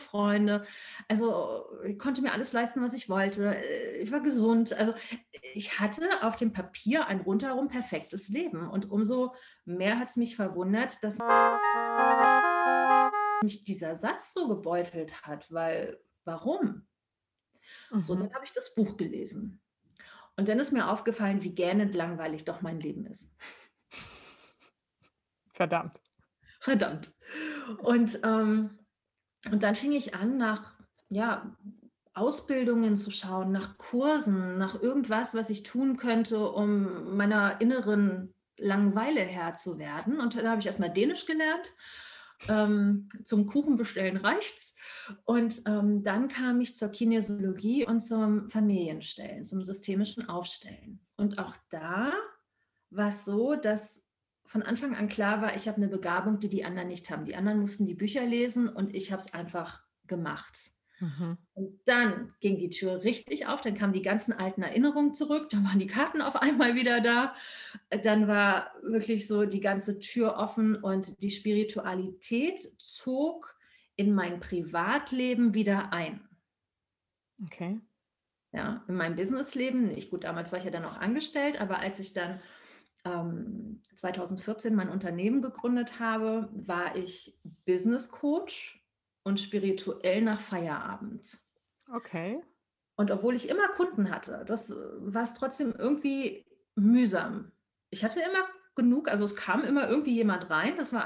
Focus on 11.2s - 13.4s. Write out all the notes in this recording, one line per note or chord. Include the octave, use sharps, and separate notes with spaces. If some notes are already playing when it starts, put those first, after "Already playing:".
Already playing: A#3
G#4 C5
G#4
A#5
A#3
C4 G#5
A#5
G#4 G#5
F4
C4
G#4
G#4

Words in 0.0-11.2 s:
Freunde. Also ich konnte mir alles leisten, was ich wollte. Ich war gesund. Also ich hatte auf dem Papier ein rundherum perfektes Leben. Und umso mehr hat es mich verwundert, dass